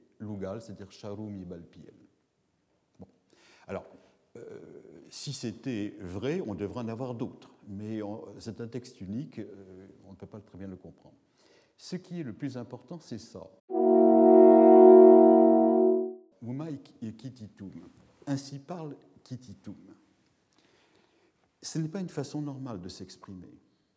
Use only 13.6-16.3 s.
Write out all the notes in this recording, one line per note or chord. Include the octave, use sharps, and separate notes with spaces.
A#3 E4 F#4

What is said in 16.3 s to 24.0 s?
Umai et Kititum. Ainsi parle Kititum. Ce n'est pas une façon normale de s'exprimer.